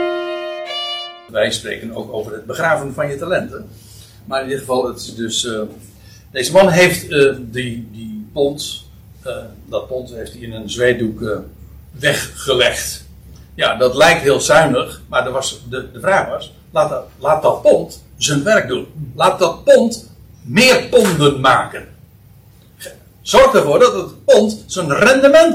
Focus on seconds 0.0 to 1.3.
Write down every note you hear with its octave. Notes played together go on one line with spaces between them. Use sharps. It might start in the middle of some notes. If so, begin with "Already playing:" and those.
Already playing: F4 D#5 F5
D5